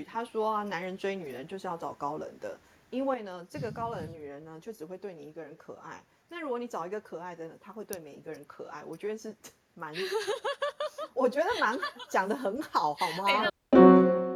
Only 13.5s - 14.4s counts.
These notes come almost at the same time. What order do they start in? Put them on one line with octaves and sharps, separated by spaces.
C4 F#4 F#3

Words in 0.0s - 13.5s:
他说啊，男人追女人就是要找高冷的，因为呢，这个高冷的女人呢，就只会对你一个人可爱。那如果你找一个可爱的呢，他会对每一个人可爱。我觉得是蛮，我觉得蛮讲的很好，好吗？